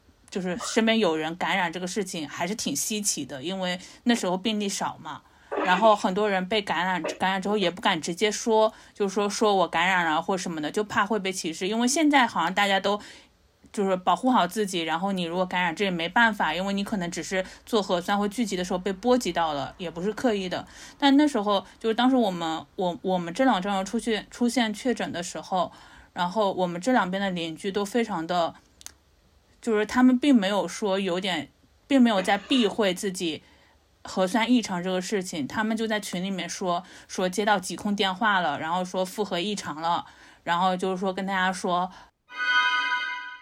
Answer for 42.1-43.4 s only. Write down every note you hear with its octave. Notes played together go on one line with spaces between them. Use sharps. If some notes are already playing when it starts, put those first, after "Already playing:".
B5 D#6 F#6 G6 C7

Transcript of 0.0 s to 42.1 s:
就是身边有人感染这个事情还是挺稀奇的，因为那时候病例少嘛。然后很多人被感染，感染之后也不敢直接说，就是说说我感染了或什么的，就怕会被歧视。因为现在好像大家都。就是保护好自己，然后你如果感染，这也没办法，因为你可能只是做核酸或聚集的时候被波及到了，也不是刻意的。但那时候就是当时我们我我们这两张出去出现确诊的时候，然后我们这两边的邻居都非常的，就是他们并没有说有点，并没有在避讳自己核酸异常这个事情，他们就在群里面说说接到疾控电话了，然后说复核异常了，然后就是说跟大家说。